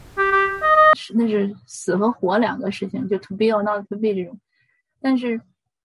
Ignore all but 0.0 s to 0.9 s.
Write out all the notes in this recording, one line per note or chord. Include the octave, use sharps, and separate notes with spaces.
G4
G4
D#5
D#5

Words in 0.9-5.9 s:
那是死和活两个事情，就 to be or not to be 这种。但是